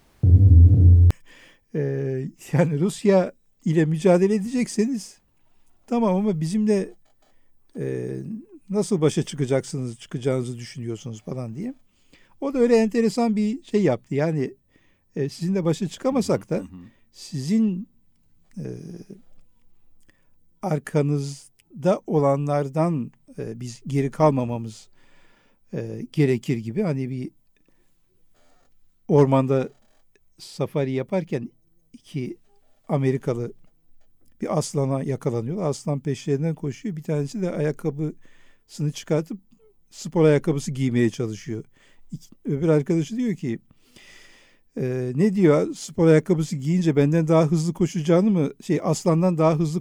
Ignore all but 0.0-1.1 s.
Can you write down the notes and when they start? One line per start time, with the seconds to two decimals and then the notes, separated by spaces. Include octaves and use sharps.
0.23 F2
0.35 G2
0.46 E2
0.58 F2
0.65 G2
0.74 F2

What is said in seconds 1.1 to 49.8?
e, yani Rusya ile mücadele edecekseniz tamam ama bizimle e, nasıl başa çıkacaksınız, çıkacağınızı düşünüyorsunuz falan diye. O da öyle enteresan bir şey yaptı. Yani e, sizinle başa çıkamasak da sizin e, arkanızda olanlardan e, biz geri kalmamamız e, gerekir gibi. Hani bir ormanda safari yaparken iki Amerikalı bir aslana yakalanıyor. Aslan peşlerinden koşuyor. Bir tanesi de ayakkabısını çıkartıp spor ayakkabısı giymeye çalışıyor. Öbür arkadaşı diyor ki e, ne diyor spor ayakkabısı giyince benden daha hızlı koşacağını mı şey aslandan daha hızlı